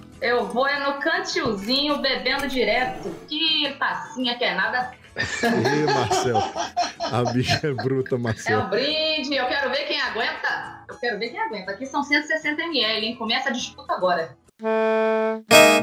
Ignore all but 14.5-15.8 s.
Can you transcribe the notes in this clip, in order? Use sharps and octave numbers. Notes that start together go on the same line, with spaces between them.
A3
G#3 A#3 D#4 E5